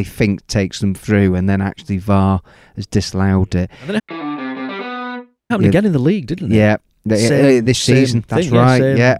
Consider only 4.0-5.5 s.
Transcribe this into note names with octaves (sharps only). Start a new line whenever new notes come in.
E3
D3
C3
C3
G3
B3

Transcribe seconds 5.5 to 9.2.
happened Yeah. again in the league, didn't it? Yeah. The- Same- uh, this season, that's thing, yeah, right. same, yeah,